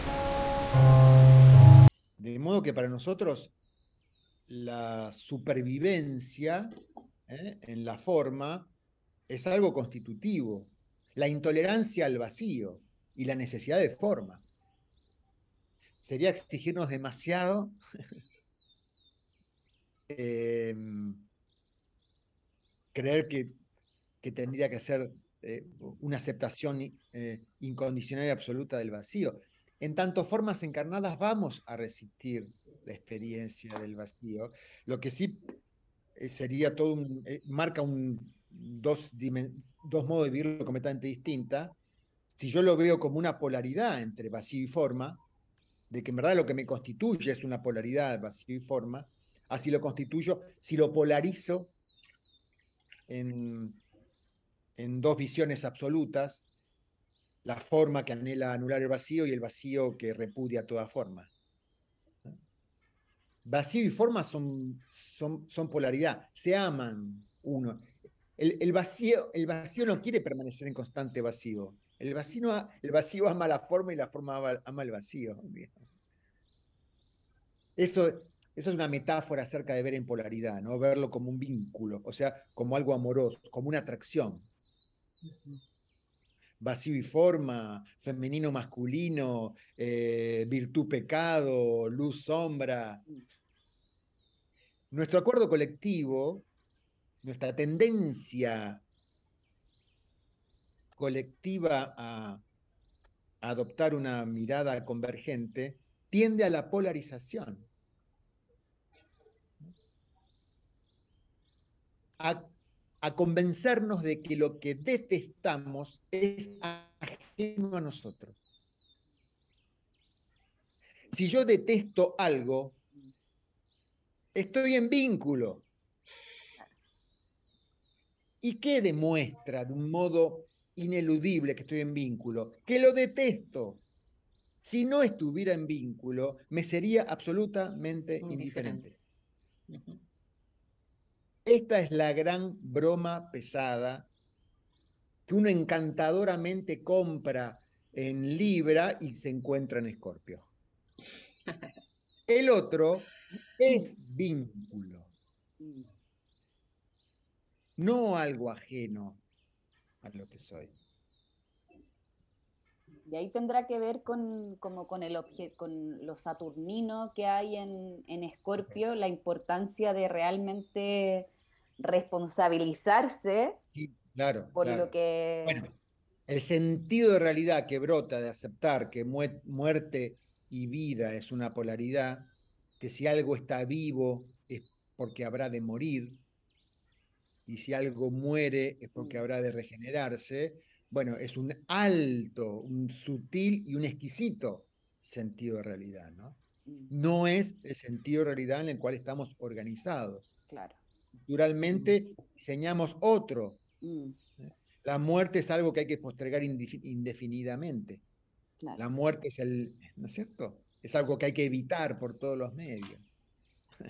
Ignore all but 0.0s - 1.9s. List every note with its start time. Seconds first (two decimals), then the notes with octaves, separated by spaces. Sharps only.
0.06 C#4
0.73 C3
1.53 G#2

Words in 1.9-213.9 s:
De modo que para nosotros la supervivencia ¿eh? en la forma es algo constitutivo. La intolerancia al vacío y la necesidad de forma. Sería exigirnos demasiado. Em, creer que, tendría que ser eh, una aceptación eh, incondicional y absoluta del vacío. En tanto formas encarnadas vamos a resistir la experiencia del vacío, lo que sí eh, sería todo un, marca un, dos, dos modos de vivirlo completamente distinta. Si yo lo veo como una polaridad entre vacío y forma, de que en verdad lo que me constituye es una polaridad, vacío y forma, así lo constituyo, si lo polarizo en, en dos visiones absolutas, la forma que anhela anular el vacío y el vacío que repudia toda forma. Vacío y forma son, son, son polaridad, se aman uno. El, vacío, el vacío no quiere permanecer en constante vacío. El vacío, ama la forma y la forma ama, el vacío. Eso, eso es una metáfora acerca de ver en polaridad, ¿no? Verlo como un vínculo, o sea, como algo amoroso, como una atracción vacío y forma, femenino, masculino, eh, virtud, pecado, luz, sombra. Nuestro acuerdo colectivo, nuestra tendencia colectiva a, adoptar una mirada convergente, tiende a la polarización. A a convencernos de que lo que detestamos es ajeno a nosotros. Si yo detesto algo, estoy en vínculo. ¿Y qué demuestra de un modo ineludible que estoy en vínculo? Que lo detesto. Si no estuviera en vínculo, me sería absolutamente indiferente. Esta es la gran broma pesada que uno encantadoramente compra en Libra y se encuentra en Escorpio. El otro es vínculo, no algo ajeno a lo que soy. Y ahí tendrá que ver con, como con, el con lo saturnino que hay en, en Escorpio, la importancia de realmente responsabilizarse claro, por lo que... Bueno, el sentido de realidad que brota de aceptar que muerte y vida es una polaridad, que si algo está vivo es porque habrá de morir, y si algo muere es porque mm. habrá de regenerarse, bueno, es un alto, un sutil y un exquisito sentido de realidad, ¿no? Mm. No es el sentido de realidad en el cual estamos organizados. Claro. Naturalmente diseñamos otro. Mm. ¿eh? La muerte es algo que hay que postergar indefinidamente. La muerte es el, ¿no es cierto? Es algo que hay que evitar por todos los medios.